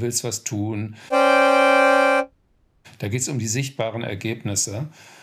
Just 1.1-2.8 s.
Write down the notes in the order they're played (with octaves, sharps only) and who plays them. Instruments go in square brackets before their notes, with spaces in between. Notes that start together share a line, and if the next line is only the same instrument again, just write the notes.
[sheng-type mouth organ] C#4 C5 D5 G5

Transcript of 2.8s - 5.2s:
Da geht es um die sichtbaren Ergebnisse.